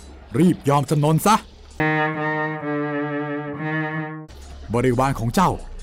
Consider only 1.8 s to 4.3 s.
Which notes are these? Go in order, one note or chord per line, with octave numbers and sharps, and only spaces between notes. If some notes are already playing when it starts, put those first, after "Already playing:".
Already playing: D#3
D#3
D3
D#3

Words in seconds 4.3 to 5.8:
บริวารของเจ้า